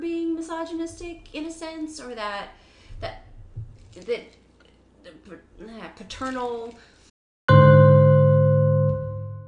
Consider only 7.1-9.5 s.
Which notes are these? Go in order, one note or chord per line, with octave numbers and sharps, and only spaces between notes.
G#2 D3 C5 C6 F#6